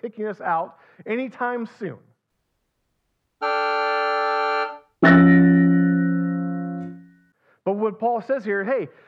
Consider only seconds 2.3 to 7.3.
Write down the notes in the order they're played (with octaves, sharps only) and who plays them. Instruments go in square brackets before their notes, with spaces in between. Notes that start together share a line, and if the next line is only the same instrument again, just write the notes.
[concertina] D4 A4 G5 F6
[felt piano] F3 C#4 E6 F#6 A6 A#6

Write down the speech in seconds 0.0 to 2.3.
kicking us out anytime soon.